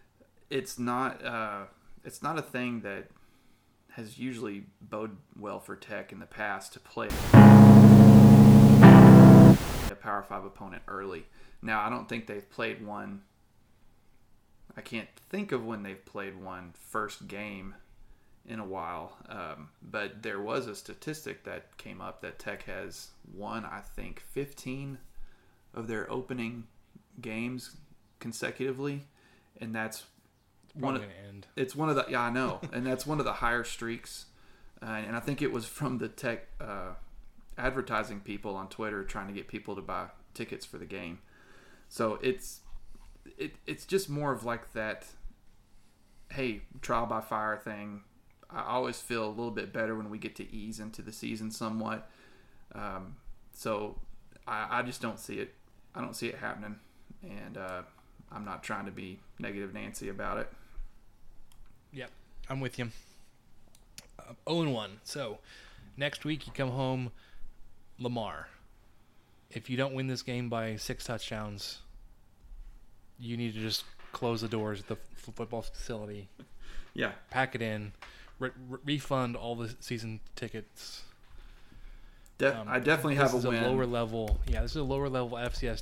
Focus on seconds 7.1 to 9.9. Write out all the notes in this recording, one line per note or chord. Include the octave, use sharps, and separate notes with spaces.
A2 C#3 G#3
A1 C3 E3 G3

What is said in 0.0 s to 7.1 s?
it's not uh, it's not a thing that has usually bode well for Tech in the past to play